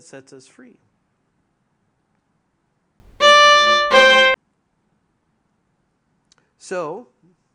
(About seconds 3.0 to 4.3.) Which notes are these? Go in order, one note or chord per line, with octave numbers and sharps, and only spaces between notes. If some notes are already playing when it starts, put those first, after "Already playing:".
D5
C5 G5